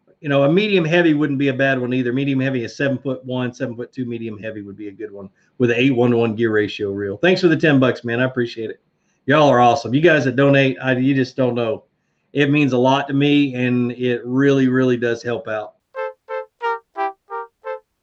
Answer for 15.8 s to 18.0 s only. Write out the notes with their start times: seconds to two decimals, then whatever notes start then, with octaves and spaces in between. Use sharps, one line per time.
15.95 A4 C5
16.28 A4 C5
16.62 G4 A#4
16.95 E4 G4
17.29 G4 A#4
17.63 A4 C5